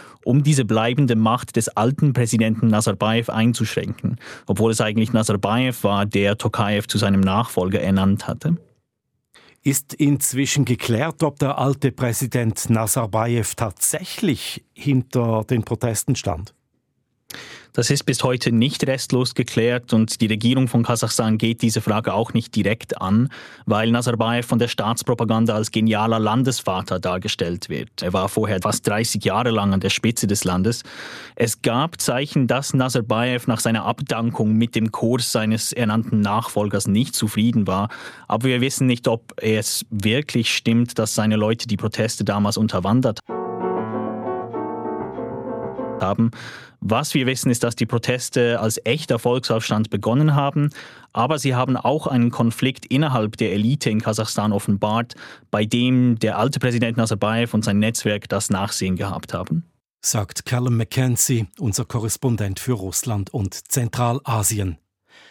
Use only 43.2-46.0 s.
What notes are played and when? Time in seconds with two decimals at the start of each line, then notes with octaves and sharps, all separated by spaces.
43.29 F#3 A#3 F#4 A4
43.44 A#2
43.60 F#3 A#3 F#4 A4
43.76 A2
43.92 A3 C4 F#4
44.07 A2
44.22 A3 C4 F#4
44.38 A#2
44.53 A3 D#4 F#4 A4
44.69 A#2
44.84 A3 D#4 F#4 A4
45.00 C2
45.15 A#2 A3 C4
45.31 C2
45.46 A#2 A3 C4
45.62 C2
45.78 A#2 A3 C4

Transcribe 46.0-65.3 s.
haben. Was wir wissen, ist, dass die Proteste als echter Volksaufstand begonnen haben, aber sie haben auch einen Konflikt innerhalb der Elite in Kasachstan offenbart, bei dem der alte Präsident Nazarbayev und sein Netzwerk das Nachsehen gehabt haben. Sagt Callum McKenzie, unser Korrespondent für Russland und Zentralasien.